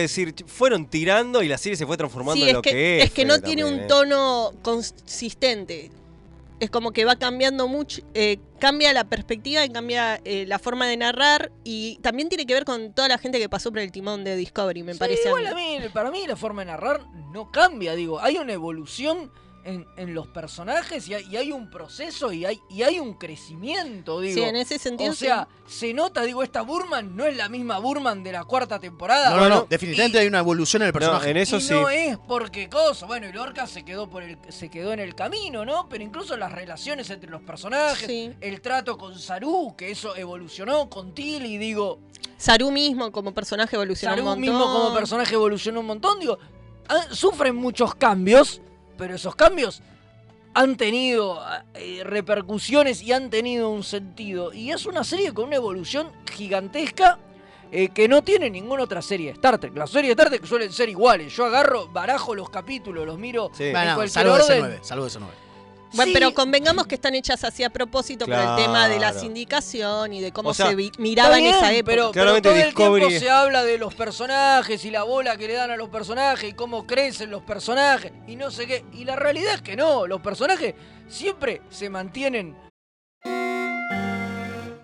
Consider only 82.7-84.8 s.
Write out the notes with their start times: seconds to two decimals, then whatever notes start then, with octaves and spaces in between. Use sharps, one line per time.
83.25 B3 F4 F#4 F5
83.90 G1 G3 A#3 G5 A6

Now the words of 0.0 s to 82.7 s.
decir, fueron tirando y la serie se fue transformando Sí, en lo que, que es. es que no tiene un ¿eh? tono consistente. Es como que va cambiando mucho, eh, cambia la perspectiva y cambia eh, la forma de narrar y también tiene que ver con toda la gente que pasó por el timón de Discovery, me Sí, parece. igual a mí, para mí la forma de narrar no cambia, digo, hay una evolución en, en los personajes y hay, y hay un proceso y hay, y hay un crecimiento, digo. Sí, en ese sentido O sea, se nota, digo, esta Burman no es la misma Burman de la cuarta temporada. No, no, no. Bueno, Definitivamente hay una evolución en el personaje. en eso y sí. no es porque cosa. Bueno, y Lorca se quedó por el, se quedó en el camino, ¿no? Pero incluso las relaciones entre los personajes, Sí. el trato con Saru, que eso evolucionó con Tilly, digo, Saru mismo como personaje evolucionó Saru un montón. mismo como personaje evolucionó un montón, digo, han- sufren muchos cambios, pero esos cambios han tenido eh, repercusiones y han tenido un sentido. Y es una serie con una evolución gigantesca eh, que no tiene ninguna otra serie de Star Trek. Las series de Star Trek suelen ser iguales. Yo agarro, barajo los capítulos, los miro en Bueno, cualquier salvo ese orden. 9, salvo ese 9. Bueno, Sí. pero convengamos que están hechas así a propósito por el tema de la Claro. sindicación y de cómo O sea, se miraba en esa época. Pero, pero Claramente todo el tiempo se habla de los personajes y la bola que le dan a los personajes y cómo crecen los personajes y no sé qué. Y la realidad es que no, los personajes siempre se mantienen